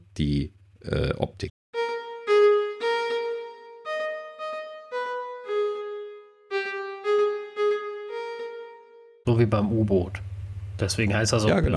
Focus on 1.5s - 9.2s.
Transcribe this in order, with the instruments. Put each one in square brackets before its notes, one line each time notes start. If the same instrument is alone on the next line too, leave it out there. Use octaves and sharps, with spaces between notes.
[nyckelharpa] A#4
G#4
A#4
D#5
D#5
B4
G#4
G4
G#4
G#4
A#4